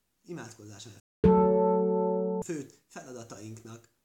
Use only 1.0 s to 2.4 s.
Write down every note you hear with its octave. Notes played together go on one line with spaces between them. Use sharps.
F#3 A4